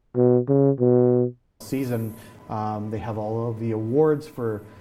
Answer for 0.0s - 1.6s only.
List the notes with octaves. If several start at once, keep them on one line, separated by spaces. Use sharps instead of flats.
B2
C#3
B2